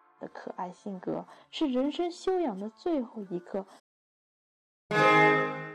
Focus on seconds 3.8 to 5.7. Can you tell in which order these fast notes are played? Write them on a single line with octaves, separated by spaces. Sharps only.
G#3 D#3 C4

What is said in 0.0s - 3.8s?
的可爱性格，是人生修养的最后一刻，